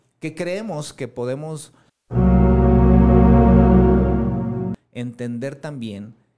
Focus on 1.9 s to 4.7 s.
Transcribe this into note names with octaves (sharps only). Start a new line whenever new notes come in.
C2 A2 F#3 A#3